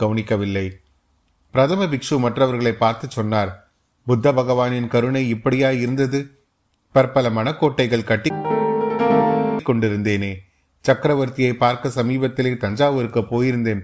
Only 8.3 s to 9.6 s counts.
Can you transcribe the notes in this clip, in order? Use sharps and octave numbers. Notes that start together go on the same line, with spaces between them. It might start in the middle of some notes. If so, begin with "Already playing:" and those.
Already playing: G#2 D#3 G3 G4
A#4
A3 A4
A#4
A4
A#3 A#4
G#2 D#3 G3 A3 A4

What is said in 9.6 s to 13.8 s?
கொண்டிருந்தேனே. சக்கரவர்த்தியை பார்க்க சமீபத்திலே தஞ்சாவூருக்கு போயிருந்தேன்